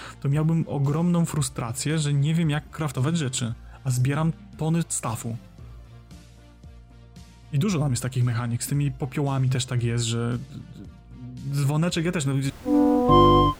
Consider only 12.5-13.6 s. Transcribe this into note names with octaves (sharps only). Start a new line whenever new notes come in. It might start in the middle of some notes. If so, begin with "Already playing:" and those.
B3 D4
G1 D3 F4 C6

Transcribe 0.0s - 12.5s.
to miałbym ogromną frustrację, że nie wiem jak kraftować rzeczy a zbieram tony stafu. I dużo tam jest takich mechanik, z tymi popiołami też tak jest, że dzwoneczek ja też, no,